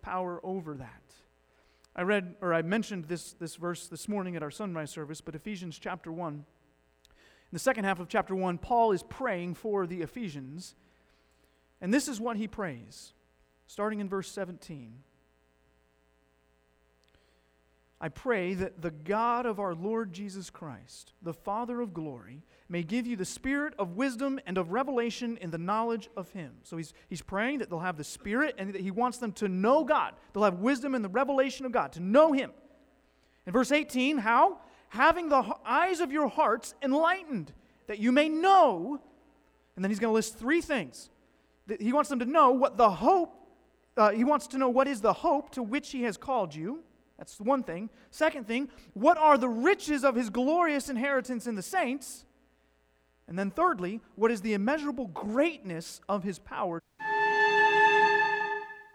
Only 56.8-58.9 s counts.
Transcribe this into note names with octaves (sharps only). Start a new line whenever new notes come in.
G#4 A5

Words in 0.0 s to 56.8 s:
power over that. I read, or I mentioned this, this verse this morning at our sunrise service, but Ephesians chapter 1. In the second half of chapter 1, Paul is praying for the Ephesians. And this is what he prays, starting in verse 17. I pray that the God of our Lord Jesus Christ, the Father of glory, may give you the spirit of wisdom and of revelation in the knowledge of Him. So he's, he's praying that they'll have the Spirit and that He wants them to know God. They'll have wisdom and the revelation of God, to know Him. In verse 18, how? Having the eyes of your hearts enlightened, that you may know. And then he's going to list three things. He wants them to know what the hope, uh, he wants to know what is the hope to which He has called you that's one thing. Second thing, what are the riches of his glorious inheritance in the saints? And then thirdly, what is the immeasurable greatness of his power